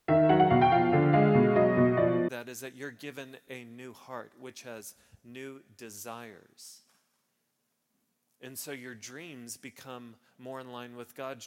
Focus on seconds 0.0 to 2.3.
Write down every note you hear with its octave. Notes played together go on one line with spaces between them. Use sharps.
D#3 E5
F#3 F#5
F#5
B2 F5
G5
F3 F5
D3
G#3 F5
B2
F#3 D#5
B2
F3 D5